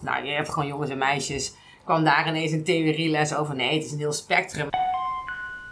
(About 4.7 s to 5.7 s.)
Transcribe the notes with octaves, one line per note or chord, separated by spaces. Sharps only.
F#5
C6
F#6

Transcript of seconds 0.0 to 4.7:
nou je hebt gewoon jongens en meisjes, kwam daar ineens een theorieles over. Nee, het is een heel spectrum.